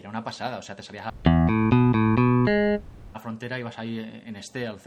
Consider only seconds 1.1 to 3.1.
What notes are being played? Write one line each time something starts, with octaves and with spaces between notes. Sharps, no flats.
E2
A2
B2
A2
B2
G#3